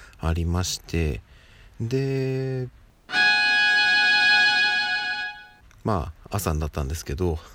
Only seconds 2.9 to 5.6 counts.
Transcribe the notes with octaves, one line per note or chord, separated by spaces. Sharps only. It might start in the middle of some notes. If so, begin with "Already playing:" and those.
F#5 G#5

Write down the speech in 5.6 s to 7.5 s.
まあ、朝になったんですけど、